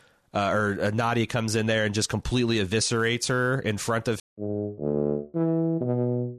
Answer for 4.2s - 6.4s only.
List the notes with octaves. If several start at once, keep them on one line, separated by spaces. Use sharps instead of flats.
G#2
D2
E3
B2